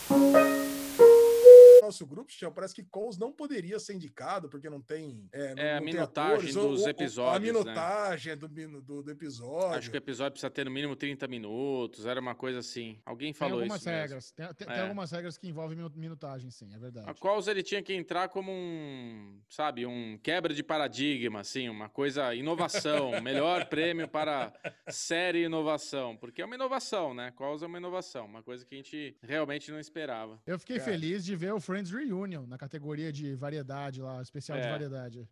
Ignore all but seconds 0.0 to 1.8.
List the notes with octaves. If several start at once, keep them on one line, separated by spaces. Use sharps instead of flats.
C#4
D#5
A#4
B4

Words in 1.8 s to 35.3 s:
nosso grupo, Chechel, parece que Calls não poderia ser indicado, porque não tem... É, não, É, não tem Minotauro, minutagem dos o- episódios, A né? minutagem do, minu- do, do episódio. Acho que o episódio precisa ter no mínimo 30 minutos, era uma coisa assim. Alguém Tem falou algumas isso regras. Tem, tem- tem É. algumas regras que envolvem minu- minutagem, sim, é A verdade. Quals ele tinha que entrar como um, sabe, um quebra de paradigma, assim, uma coisa, inovação, melhor prêmio para série inovação, porque é uma inovação, né? Quals é uma inovação, uma coisa que a gente realmente não esperava. Eu fiquei Cara. feliz de ver o Friends Reunion na categoria de variedade lá, especial de É. variedade.